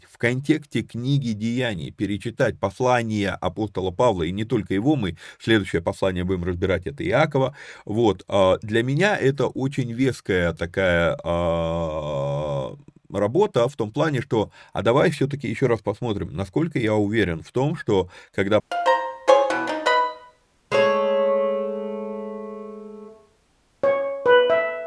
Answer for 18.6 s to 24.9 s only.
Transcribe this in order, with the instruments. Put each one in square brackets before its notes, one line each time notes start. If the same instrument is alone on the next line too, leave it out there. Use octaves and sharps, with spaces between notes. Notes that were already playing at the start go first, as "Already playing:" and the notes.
[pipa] F5
C5 A#5
G#4 C5 C#5 G#5
B2 E3
D4 D#4
B4 D#5 B5
[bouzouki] G#3 A3 C#5
[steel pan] C#5
B4
E5